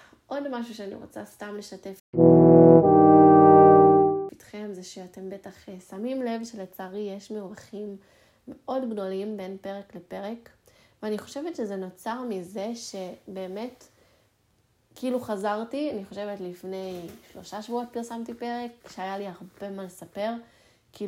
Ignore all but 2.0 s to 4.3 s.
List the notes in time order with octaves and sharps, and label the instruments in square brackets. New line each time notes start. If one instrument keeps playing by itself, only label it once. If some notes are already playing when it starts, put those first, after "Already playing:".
[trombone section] B1 B2 E3
G2 D#3 D#4 G4